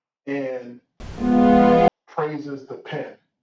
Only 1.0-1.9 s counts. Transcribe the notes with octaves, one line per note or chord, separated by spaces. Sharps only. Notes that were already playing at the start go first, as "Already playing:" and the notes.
F3 G#3 B3 F4